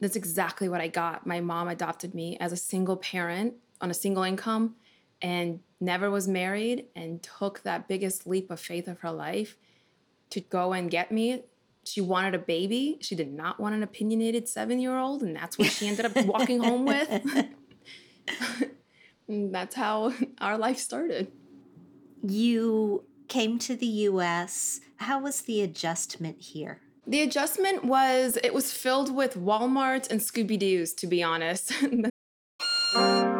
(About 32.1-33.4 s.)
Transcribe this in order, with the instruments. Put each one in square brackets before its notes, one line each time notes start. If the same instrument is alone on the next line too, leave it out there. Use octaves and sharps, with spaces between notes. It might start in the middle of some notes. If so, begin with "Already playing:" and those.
[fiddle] F6
[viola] G3 [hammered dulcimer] A#3 C4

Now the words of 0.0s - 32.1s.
that's exactly what I got. My mom adopted me as a single parent on a single income and never was married and took that biggest leap of faith of her life to go and get me. She wanted a baby. She did not want an opinionated seven year old. And that's what she ended up walking home with. that's how our life started. You came to the US, how was the adjustment here? The adjustment was it was filled with Walmart and Scooby Doo's, to be honest.